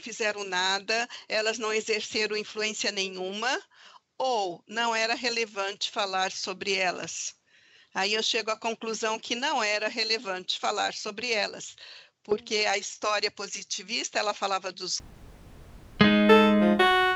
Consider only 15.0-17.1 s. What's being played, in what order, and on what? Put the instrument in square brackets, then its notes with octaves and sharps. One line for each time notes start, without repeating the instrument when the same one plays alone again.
[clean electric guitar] G#3 D#4
[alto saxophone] A4
F3
F#4